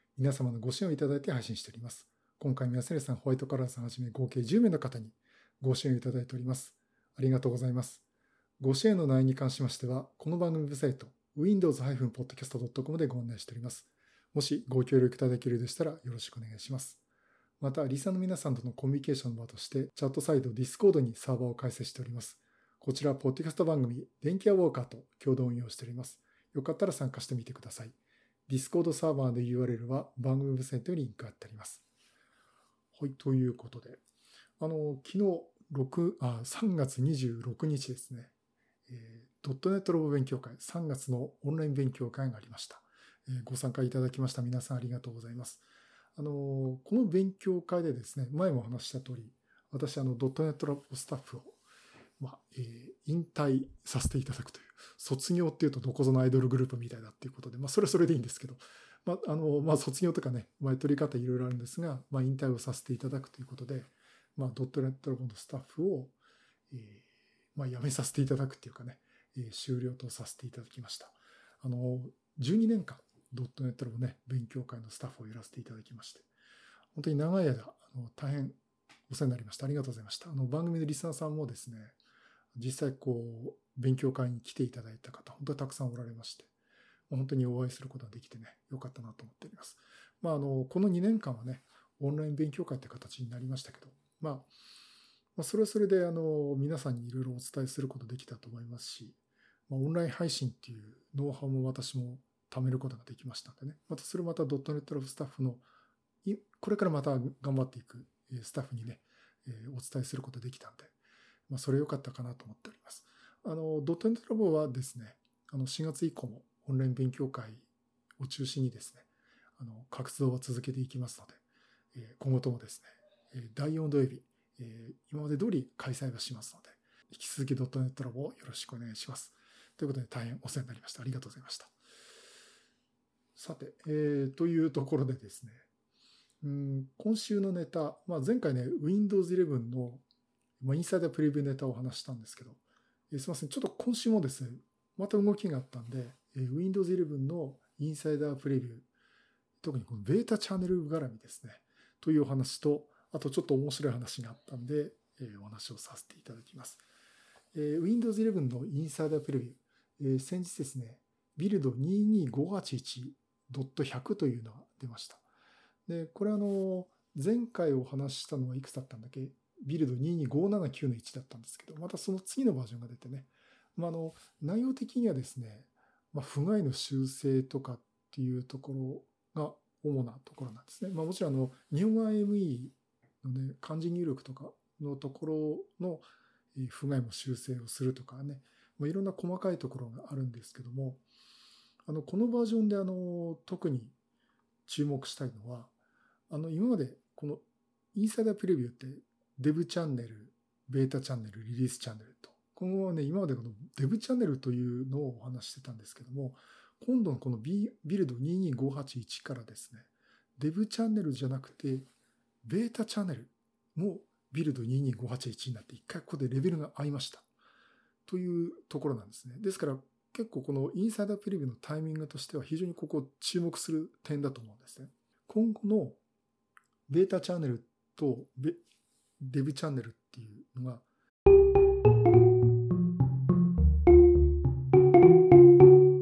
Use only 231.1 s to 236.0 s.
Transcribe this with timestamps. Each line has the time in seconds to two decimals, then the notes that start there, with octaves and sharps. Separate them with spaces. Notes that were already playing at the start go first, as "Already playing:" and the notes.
231.26 C2 G4
231.55 C2 G4
231.85 A#2 G#4
232.06 F4
232.13 A#2 F#4
232.43 A#2
232.71 F3
233.00 C3
233.29 F3
233.58 D2
233.87 D2 F4
234.15 D2
234.45 C3
234.73 C#3 F#4
234.94 F4
235.03 E3 F#4
235.32 C#3 F4
235.60 C#3 F#4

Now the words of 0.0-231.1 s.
皆様のご支援をいただいて配信しております。今回も安根さん、ホワイトカラーさんはじめ合計10名の方に ご支援いただいております。ありがとうございます。ご支援の内容に関しましては、この番組ウェブサイト、windows-podcast.com でご案内しております。もしご協力いただけるでしたらよろしくお願いします。また、リサの皆さんとのコミュニケーションの場として、チャットサイト Discord にサーバーを開設しております。こちら、ポッドキャスト番組、電気屋ウォーカーと共同運用しております。よかったら参加してみてください。Discord サーバーの URL は番組ウェブサイトにリンクが貼ってあります。はい、ということで。あの、昨日、6、あ、3月26日ですね。え、ドットネットロボ勉強会、3月のオンライン勉強会がありました。えー、ご参加いただきました皆さんありがとうございます。あの、この勉強会でですね、前も話した通り、私、あの、ドットネットラボスタッフを、まあ、えー、引退させていただくという、卒業っていうとどこぞのアイドルグループみたいだっていうことで、まあ、それはそれでいいんですけど、まあ、あの、まあ、卒業とかね、まあ、取り方いろいろあるんですが、まあ、引退をさせていただくということで、まあ、ドットネットラボのスタッフを、えー、まあ、辞めさせていただくっていうかね、えー、終了とさせていただきました。あの、12年間、ドットネットラボね、勉強会のスタッフをやらせていただきまして、本当に長い間、あの、大変お世話になりました。ありがとうございました。あの、番組のリスナーさんもですね、実際こう、勉強会に来ていただいた方、本当にたくさんおられまして、本当にお会いすることができてね、よかったなと思っております。まあ、あの、この2年間はね、オンライン勉強会って形になりましたけど、まあ、まあ、それはそれで、あの、皆さんにいろいろお伝えすることできたと思いますし、まあ、オンライン配信っていうノウハウも私も貯めることができましたんでね。またそれまたドットネットラブスタッフの、これからまた頑張っていくスタッフにね、お伝えすることできたんで、まあ、それ良かったかなと思っております。あの、ドットネットラボはですね、あの、4月以降もオンライン勉強会 を中心にですね、あの、活動は続けていきますので、今後ともですね、第4土曜日、え今まで通り開催はしますので、引き続きドットネットラボをよろしくお願いします。ということで大変お世話になりました。ありがとうございました。さて、えー、というところでですね、うん今週のネタ、まあ、前回ね、Windows 11の、まあ、インサイダープレビューネタを話したんですけど、えー、すいません、ちょっと今週もですね、また動きがあったんで、えー、Windows 11のインサイダープレビュー、特にこのベータチャンネル絡みですね、というお話と、あとちょっと面白い話があったんで、えー、お話をさせていただきます。えー、Windows 11のインサイダープレビュー、えー、先日ですね、ビルド22581.100というのが出ました。で、これあの、前回お話したのはいくつだったんだっけ？ビルド22579の1だったんですけど、またその次のバージョンが出てね、まあ、あの、内容的にはですね、まあ、不具合の修正とかっていうところが主なところなんですね。まあ、もちろんあの、日本語 IME のね、漢字入力とかのところの不具合も修正をするとかね、まあ、いろんな細かいところがあるんですけども、あの、このバージョンであの、特に注目したいのは、あの、今までこのインサイダープレビューってデブチャンネル、ベータチャンネル、リリースチャンネルと。今後はね、今までこのデブチャンネルというのをお話してたんですけども、今度のこのビルド22581からですね、デブチャンネルじゃなくて、ベータチャンネルも ビルド22581になって一回ここでレベルが合いました。というところなんですね。ですから結構このインサイダープレビューのタイミングとしては非常にここ注目する点だと思うんですね。今後のベータチャンネルとデブチャンネルっていうのが